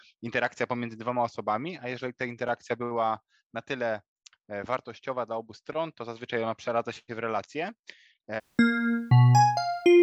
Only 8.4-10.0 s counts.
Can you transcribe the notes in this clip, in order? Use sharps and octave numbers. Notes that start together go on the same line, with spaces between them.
A#3
B2
G#5
F5
F4